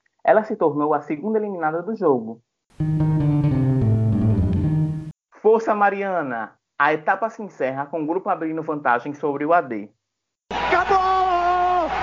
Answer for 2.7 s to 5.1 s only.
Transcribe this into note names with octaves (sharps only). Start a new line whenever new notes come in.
D#3
D#3
D3
D3
C3
A2
G2
A2
G2
F2
G2
D3
D#3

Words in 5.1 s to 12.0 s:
Força Mariana! A etapa se encerra com o grupo abrindo vantagem sobre o AD. Acabou!